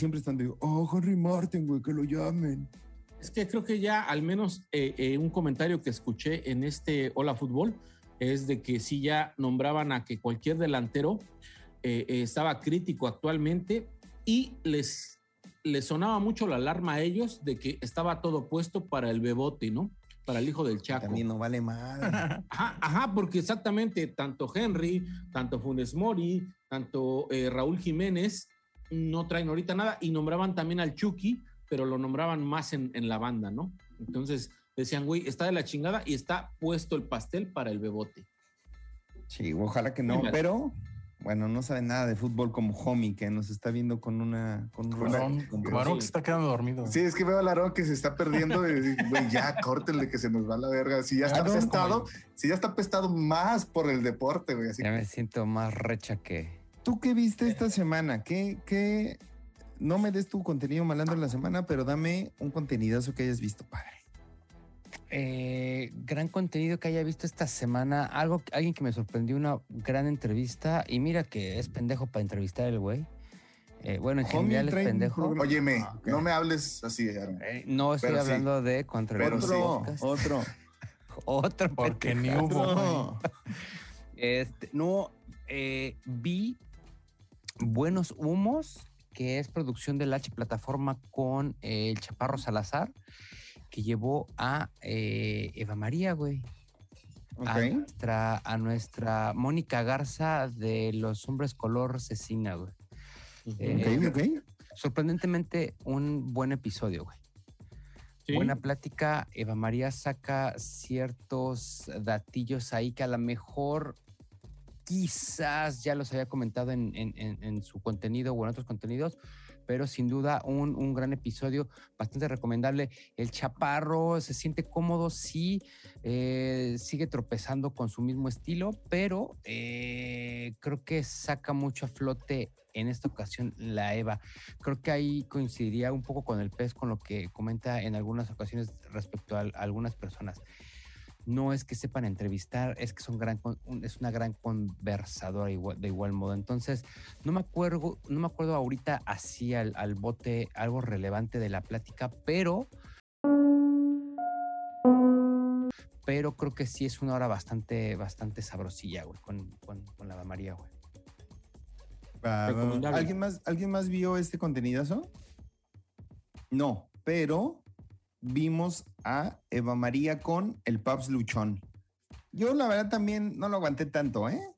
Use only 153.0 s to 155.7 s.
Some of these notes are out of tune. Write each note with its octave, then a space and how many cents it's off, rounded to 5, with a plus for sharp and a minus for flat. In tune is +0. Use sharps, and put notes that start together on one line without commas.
D4 -45
F5 +30
B3 +35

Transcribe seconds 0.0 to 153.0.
Siempre están de, oh, Henry Martin, güey, que lo llamen. Es que creo que ya al menos eh, eh, un comentario que escuché en este Hola Fútbol es de que sí ya nombraban a que cualquier delantero eh, eh, estaba crítico actualmente y les, les sonaba mucho la alarma a ellos de que estaba todo puesto para el bebote, ¿no? Para el hijo del Chaco. También no vale madre. Ajá, ajá, porque exactamente tanto Henry, tanto Funes Mori, tanto eh, Raúl Jiménez no traen ahorita nada y nombraban también al Chucky, pero lo nombraban más en, en la banda, ¿no? Entonces decían, güey, está de la chingada y está puesto el pastel para el bebote. Sí, ojalá que no, pero bueno, no sabe nada de fútbol como Homie, que nos está viendo con una. Con un Varón, con- varón que se está quedando dormido. Sí, es que veo a Larón que se está perdiendo. y, Güey, ya, córtenle que se nos va la verga. Si ya está pestado, como- si ya está pestado más por el deporte, güey. Así Ya me siento más recha que. ¿Tú qué viste esta semana? ¿Qué, qué? No me des tu contenido malandro en la semana, pero dame un contenidazo que hayas visto, padre. Eh, gran contenido que haya visto esta semana. Algo, alguien que me sorprendió, una gran entrevista. Y mira que es pendejo para entrevistar el güey. Eh, bueno, en general es pendejo. Óyeme, Ah, no me hables así. Eh, no estoy Pero sí. hablando de contra Pero el sí. Otro, otro. Otro Porque ni hubo. No. Este, no, eh, vi Buenos Humos, que es producción de la H plataforma con eh, el Chaparro Salazar, que llevó a eh, Eva María, güey. A, Ok. nuestra, a nuestra Mónica Garza de Los Hombres Color Cecina, güey. Eh, Ok, ok. Sorprendentemente, un buen episodio, güey. Sí. Buena plática. Eva María saca ciertos datillos ahí que a lo mejor quizás ya los había comentado en, en- en- en su contenido o en otros contenidos, pero sin duda un, un gran episodio, bastante recomendable. El chaparro se siente cómodo, sí, eh, sigue tropezando con su mismo estilo, pero eh, creo que saca mucho a flote en esta ocasión la Eva. Creo que ahí coincidiría un poco con el pez, con lo que comenta en algunas ocasiones respecto a, a algunas personas. No es que sepan entrevistar, es que son gran, es una gran conversadora igual- de igual modo. Entonces, no me acuerdo, no me acuerdo ahorita así al, al bote algo relevante de la plática, pero,